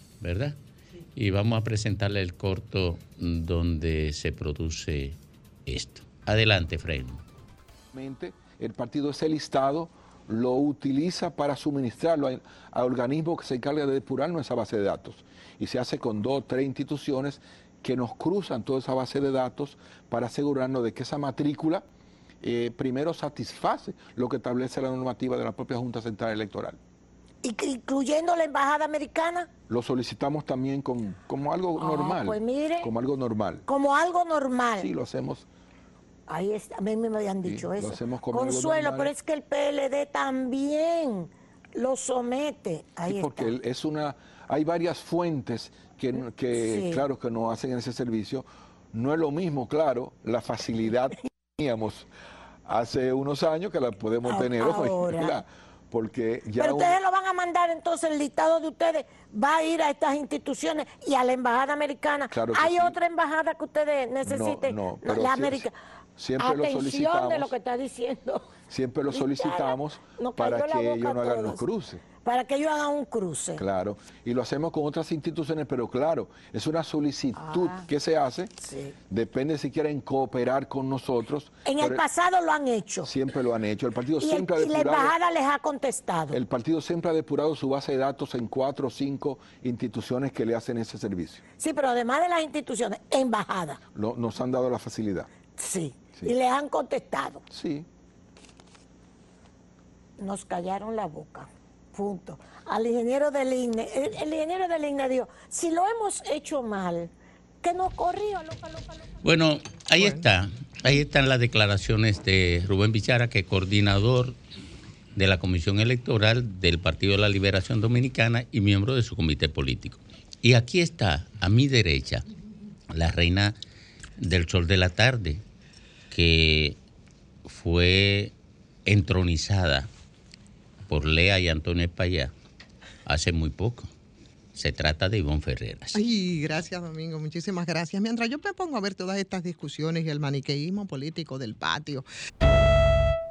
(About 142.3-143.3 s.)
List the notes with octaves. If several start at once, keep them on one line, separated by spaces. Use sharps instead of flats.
G1 C#2 E5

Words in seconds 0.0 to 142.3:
¿verdad? Y vamos a presentarle el corto donde se produce esto. Adelante. Mente, El partido ese listado lo utiliza para suministrarlo a, a organismos que se encargan de depurar nuestra base de datos. Y se hace con dos o tres instituciones que nos cruzan toda esa base de datos para asegurarnos de que esa matrícula eh, primero satisface lo que establece la normativa de la propia Junta Central Electoral. Incluyendo la embajada americana, Lo solicitamos también con, como algo Ah, normal. pues mire. Como algo normal. como algo normal. Sí, lo hacemos. Ahí está, a mí me habían dicho lo eso. hacemos como Consuelo, pero es que el PLD también lo somete. Ahí Sí, porque es una, hay varias fuentes que, que Sí. claro, que nos hacen ese servicio. No es lo mismo, claro, la facilidad que teníamos hace unos años que la podemos tener hoy, ahora. Porque ya Pero un- ustedes lo van a mandar entonces, el listado de ustedes va a ir a estas instituciones y a la embajada americana. Claro ¿Hay sí. otra embajada que ustedes necesiten? no, pero la sí- americana. Siempre lo Atención de solicitamos. lo que está diciendo. siempre lo solicitamos nos para que ellos no hagan los cruces. Para que ellos hagan un cruce. Claro, y lo hacemos con otras instituciones, pero claro, es una solicitud Ah, que se hace, sí. depende si quieren cooperar con nosotros. En el pasado lo han hecho. Siempre lo han hecho, el partido Y, el- siempre ha y la depurado. embajada les ha contestado. El partido siempre ha depurado su base de datos en cuatro o cinco instituciones que le hacen ese servicio. Sí, pero además de las instituciones, embajada. Lo- nos han dado la facilidad. Sí. Sí. Y les han contestado. Sí. Nos callaron la boca. Punto. Al ingeniero del INE, el, el ingeniero del INE dijo, si lo hemos hecho mal, que nos corrió. loca, loca, loca. Bueno, ahí está. Ahí están las declaraciones de Rubén Bichara, que es coordinador de la Comisión Electoral del Partido de la Liberación Dominicana y miembro de su comité político. Y aquí está, a mi derecha, la reina del sol de la tarde, que fue entronizada por Lea y Antonio Espallá hace muy poco. Se trata de Ivonne Ferreras. Ay, gracias Domingo, muchísimas gracias. Mientras yo me pongo a ver todas estas discusiones y el maniqueísmo político del patio,